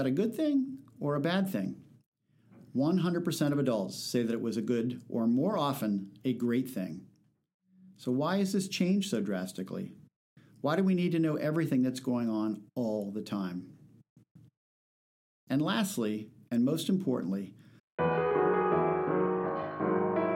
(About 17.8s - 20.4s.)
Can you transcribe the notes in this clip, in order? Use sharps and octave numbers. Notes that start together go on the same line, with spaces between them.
E2 B4
G#4
G#4
D#3 F#3 F#4
G#4
E2 E4
D#3 F#3
G#1
G#2 D#3 F#3
E4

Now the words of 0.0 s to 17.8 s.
a good thing or a bad thing? 100% of adults say that it was a good, or more often, a great thing. So, why has this changed so drastically? Why do we need to know everything that's going on all the time? And lastly, and most importantly,